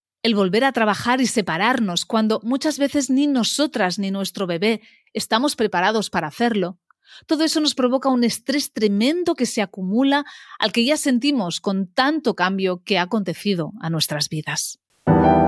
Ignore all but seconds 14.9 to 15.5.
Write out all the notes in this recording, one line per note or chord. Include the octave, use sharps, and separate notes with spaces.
E2 D#3 G3 B3 F#5 A5
E5 G5